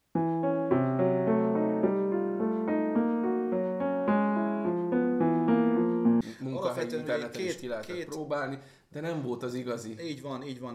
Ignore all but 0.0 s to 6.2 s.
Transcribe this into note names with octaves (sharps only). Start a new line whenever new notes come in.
E3
C#4
C3
F#3
A3
D#4
G3
F4
A3
D#4
A#3
F#4
F#3
C#4
G#3
E4
F3
B3
E3
A#3
F3
A#2